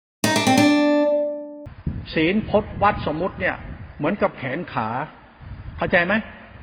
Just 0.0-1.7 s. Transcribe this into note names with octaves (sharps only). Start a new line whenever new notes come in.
D#4
D4
C4
D4